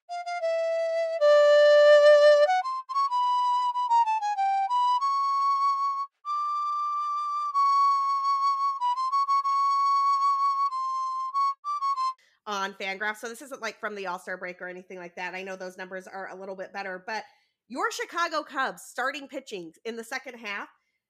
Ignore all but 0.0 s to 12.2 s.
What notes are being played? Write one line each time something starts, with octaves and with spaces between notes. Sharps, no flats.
F5
F5
E5
D5
F#5
C6
C6
C#6
B5
B5
A#5
A5
G#5
G5
B5
C#6
D6
C#6
B5
C6
C#6
C#6
C#6
C6
C#6
D6
C#6
C6